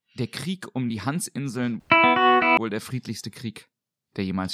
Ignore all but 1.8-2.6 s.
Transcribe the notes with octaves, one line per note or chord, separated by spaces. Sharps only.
E4
B3
F#4
B3 E4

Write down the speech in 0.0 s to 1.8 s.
der Krieg um die Hansinseln